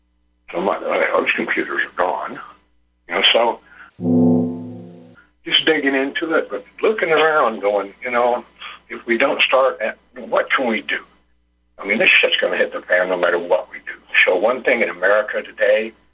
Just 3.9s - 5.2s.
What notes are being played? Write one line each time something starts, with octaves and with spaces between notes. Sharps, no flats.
A2 F3 B3